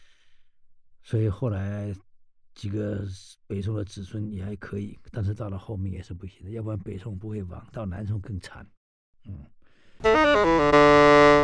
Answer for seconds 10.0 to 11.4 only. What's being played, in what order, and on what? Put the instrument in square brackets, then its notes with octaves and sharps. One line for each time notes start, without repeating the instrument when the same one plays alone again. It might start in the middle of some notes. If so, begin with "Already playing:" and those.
[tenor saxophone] A3
D#4
D4
G#3
E3
D3
D3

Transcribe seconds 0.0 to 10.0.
所以后来几个北宋的子孙也还可以，但是到了后面也是不行的，要不然北宋不会亡，到南宋更惨。嗯，